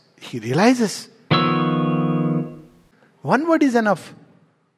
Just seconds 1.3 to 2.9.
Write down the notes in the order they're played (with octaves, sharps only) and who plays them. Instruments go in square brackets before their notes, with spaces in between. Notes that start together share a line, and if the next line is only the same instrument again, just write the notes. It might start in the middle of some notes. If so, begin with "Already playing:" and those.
[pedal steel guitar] D#3 F3 B3 C#5 E6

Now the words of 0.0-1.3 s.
he realizes